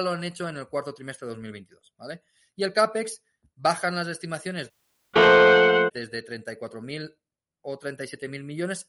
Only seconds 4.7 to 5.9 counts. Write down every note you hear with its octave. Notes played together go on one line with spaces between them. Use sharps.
F3 A3 A#3 C5 F#5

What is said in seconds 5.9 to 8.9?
desde 34.000 o 37.000 millones